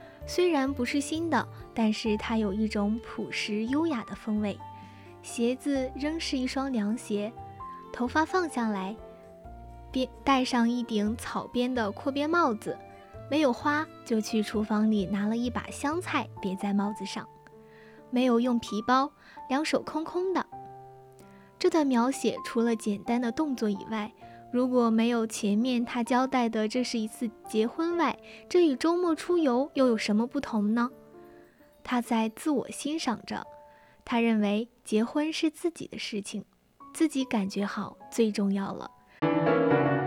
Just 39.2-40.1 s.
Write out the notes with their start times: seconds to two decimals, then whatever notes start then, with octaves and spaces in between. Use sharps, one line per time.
39.22 E3 D4
39.46 A#3 C#4 E4
39.70 C#3 D4 F#4
39.86 F#4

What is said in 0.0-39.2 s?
虽然不是新的，但是它有一种朴实优雅的风味。鞋子仍是一双凉鞋，头发放下来，边戴上一顶草编的阔边帽子。没有花，就去厨房里拿了一把香菜别在帽子上。没有用皮包，两手空空的。这段描写除了简单的动作以外，如果没有前面他交代的这是一次结婚外，这与周末出游又有什么不同呢？他在自我欣赏着，他认为结婚是自己的事情，自己感觉好最重要了。